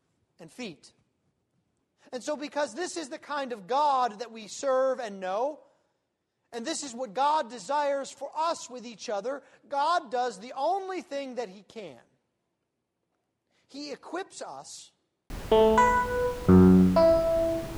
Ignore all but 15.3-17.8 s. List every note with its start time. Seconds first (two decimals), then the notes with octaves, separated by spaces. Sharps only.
15.52 A3
15.78 B4
16.49 F#2
16.96 E4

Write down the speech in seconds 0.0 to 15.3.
and feet. And so, because this is the kind of God that we serve and know, and this is what God desires for us with each other, God does the only thing that He can he equips us